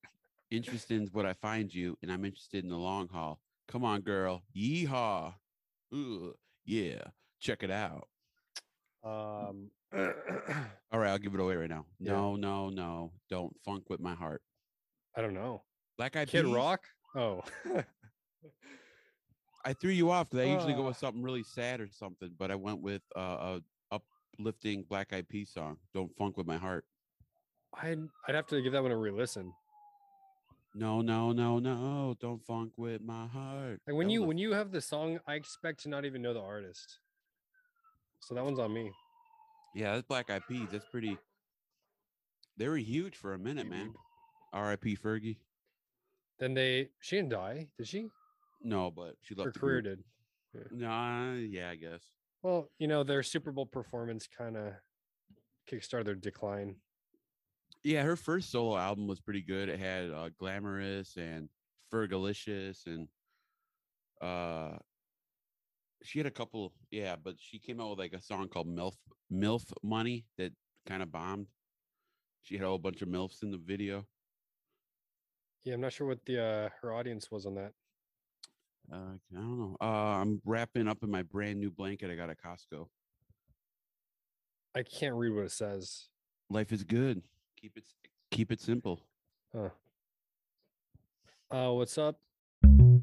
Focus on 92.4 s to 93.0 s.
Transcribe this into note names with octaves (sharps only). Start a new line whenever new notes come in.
C#2
B2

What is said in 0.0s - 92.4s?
interested in what I find you, and I'm interested in the long haul. Come on, girl. Yeehaw. Ooh, yeah. Check it out. um, All right, I'll give it away right now. Yeah. No, no, no. Don't funk with my heart. I don't know. Black Eyed Kid Peas, Rock. Oh, I threw you off because I usually go Ah. with something really sad or something, but I went with uh, a uplifting Black Eyed Peas song. Don't funk with my heart. I'd I'd have to give that one a re-listen. No, no, no, no. Don't funk with my heart. Like when you when you have the song, I expect to not even know the artist. So that one's on me. yeah, that's Black Eyed Peas. That's pretty. They were huge for a minute, man. R.I.P. Fergie. Then they she didn't die, did she? No, but she left Her the career group. did. Nah, yeah, I guess. Well, you know, their Super Bowl performance kind of kickstarted their decline. Yeah, her first solo album was pretty good. It had uh, "Glamorous" and "Fergalicious," and uh, she had a couple. Yeah, but she came out with like a song called "MILF MILF Money" that kind of bombed. She had a whole bunch of milfs in the video. Yeah, I'm not sure what the uh, her audience was on that. Uh, I don't know. Uh, I'm wrapping up in my brand new blanket I got at Costco. I can't read what it says. Life is good. Keep it keep it simple. Huh. Uh, what's up,